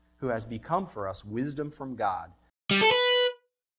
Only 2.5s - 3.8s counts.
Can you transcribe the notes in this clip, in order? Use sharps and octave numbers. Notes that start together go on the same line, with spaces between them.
G3
A4
B4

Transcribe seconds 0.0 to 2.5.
who has become for us wisdom from God,